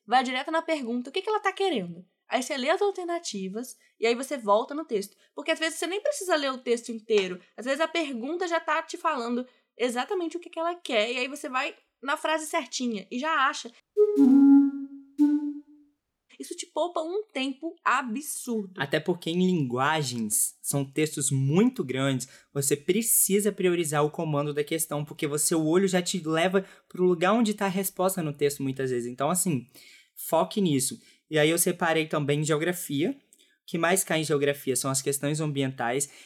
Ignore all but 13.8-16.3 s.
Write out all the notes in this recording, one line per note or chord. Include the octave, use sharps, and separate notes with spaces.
G#4
C#4
B3
C#4
D4